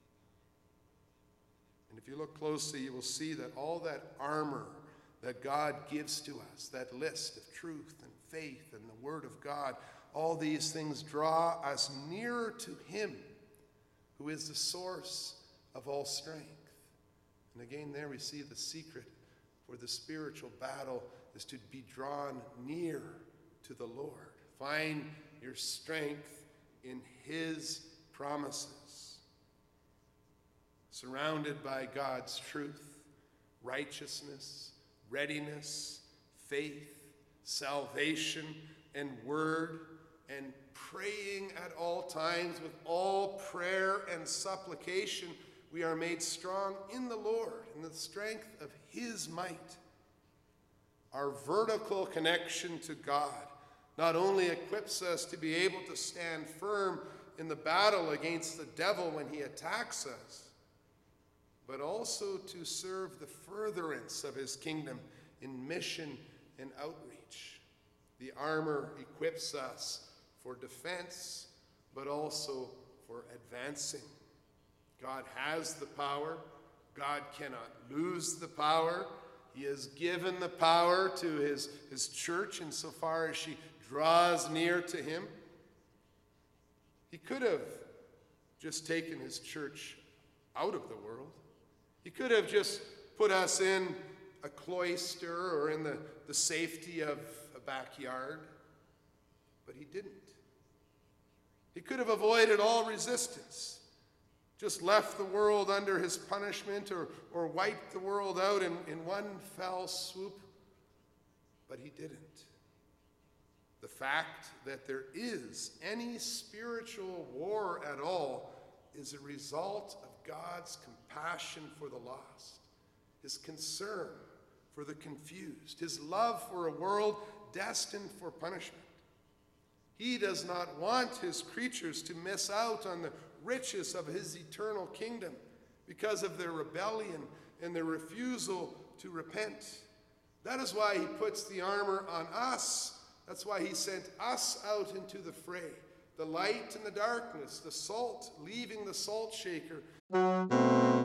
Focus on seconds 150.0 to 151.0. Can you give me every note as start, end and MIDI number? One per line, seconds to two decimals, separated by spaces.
150.13 150.43 54
150.51 151.00 47
150.51 151.00 57
150.51 151.00 60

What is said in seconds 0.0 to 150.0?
And if you look closely, you will see that all that armor that God gives to us, that list of truth and faith and the Word of God, all these things draw us nearer to Him who is the source of all strength. And again, there we see the secret for the spiritual battle is to be drawn near to the Lord. Find your strength in His promises surrounded by God's truth, righteousness, readiness, faith, salvation, and word, and praying at all times with all prayer and supplication, we are made strong in the Lord, in the strength of His might. Our vertical connection to God not only equips us to be able to stand firm in the battle against the devil when he attacks us, but also to serve the furtherance of his kingdom in mission and outreach. The armor equips us for defense, but also for advancing. God has the power. God cannot lose the power. He has given the power to his, his church insofar as she draws near to him. He could have just taken his church out of the world. He could have just put us in a cloister or in the, the safety of a backyard, but he didn't. He could have avoided all resistance, just left the world under his punishment or, or wiped the world out in, in one fell swoop, but he didn't. The fact that there is any spiritual war at all is a result of God's compassion for the lost, his concern for the confused, his love for a world destined for punishment. He does not want his creatures to miss out on the riches of his eternal kingdom because of their rebellion and their refusal to repent. That is why he puts the armor on us. That's why he sent us out into the fray the light and the darkness, the salt leaving the salt shaker